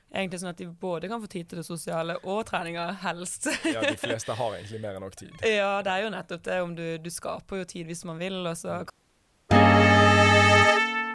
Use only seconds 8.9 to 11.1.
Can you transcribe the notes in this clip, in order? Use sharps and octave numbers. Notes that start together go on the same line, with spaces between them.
G2 A#3 C#4 G#4 A4 D#5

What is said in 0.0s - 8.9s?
Egentlig sånn at de både kan få tid til det sosiale og treninga, helst. ja, de fleste har egentlig mer enn nok tid. Ja, det er jo nettopp det. Om du, du skaper jo tid hvis man vil, og så mm.